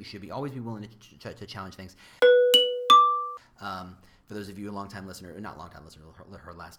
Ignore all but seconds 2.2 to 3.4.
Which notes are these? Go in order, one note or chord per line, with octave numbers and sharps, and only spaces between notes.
B4
F#7
D6